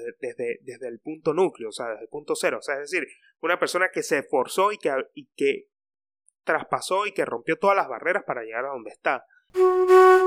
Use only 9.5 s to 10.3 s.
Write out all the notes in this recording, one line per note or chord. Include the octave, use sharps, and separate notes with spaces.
F#4
F#4